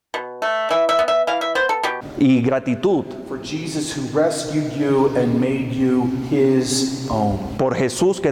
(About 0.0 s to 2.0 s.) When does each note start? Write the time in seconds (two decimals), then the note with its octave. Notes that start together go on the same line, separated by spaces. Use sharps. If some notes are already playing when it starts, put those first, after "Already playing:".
0.14 B2
0.42 A3
0.70 E3 E5
0.89 E5
0.99 B3
1.08 E5
1.27 E3 F5
1.41 E5
1.55 B3 C5
1.69 A4
1.83 B2 G4